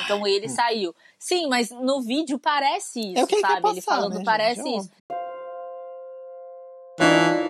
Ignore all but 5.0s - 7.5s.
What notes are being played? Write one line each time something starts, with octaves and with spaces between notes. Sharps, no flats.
C5 F5
E3 D4 D#4 F4 C#5 A5 A#5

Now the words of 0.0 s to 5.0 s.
então ele saiu. Sim, mas no vídeo parece isso, É o que ele sabe? ele passar, falando né, gente? parece É isso.